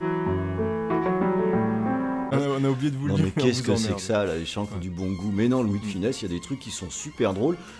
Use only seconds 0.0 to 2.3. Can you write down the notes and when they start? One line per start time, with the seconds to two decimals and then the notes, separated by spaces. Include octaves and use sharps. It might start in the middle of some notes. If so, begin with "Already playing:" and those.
Already playing: E3 F#3
0.26 F#2
0.58 A3
0.90 E3 F#4
1.06 F#3
1.21 F#3 G3
1.38 A3
1.53 A2 G3
1.86 C4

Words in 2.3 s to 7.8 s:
on, a, oublié de vous Non le mais dire. on qu'est-ce que c'est que ça, là, les chants du bon goût. Mais non, Louis de Funès, il y a des trucs qui sont super drôles.